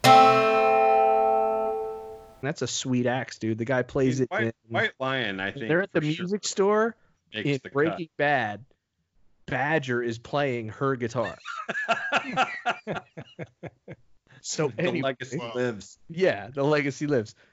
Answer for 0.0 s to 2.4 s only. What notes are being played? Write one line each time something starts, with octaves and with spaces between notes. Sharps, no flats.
A3 C4